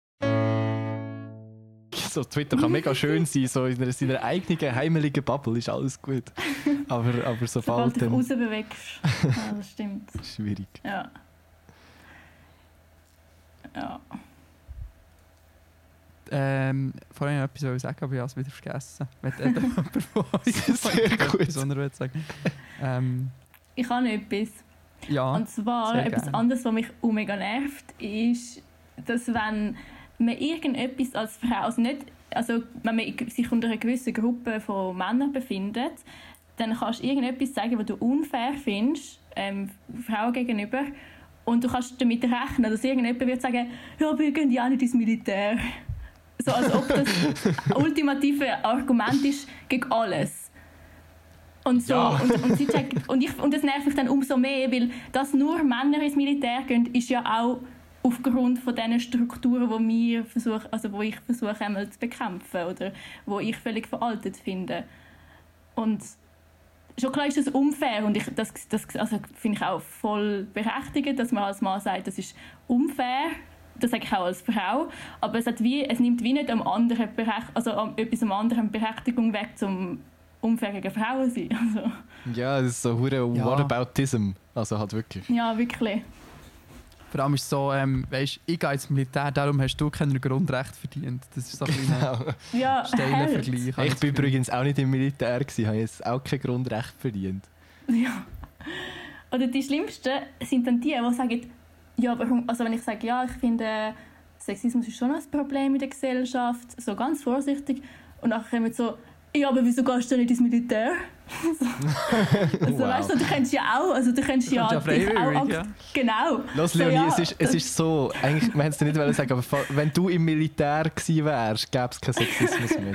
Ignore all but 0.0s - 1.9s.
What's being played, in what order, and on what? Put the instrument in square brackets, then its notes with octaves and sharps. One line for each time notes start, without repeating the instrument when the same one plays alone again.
[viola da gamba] A2 [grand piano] C#4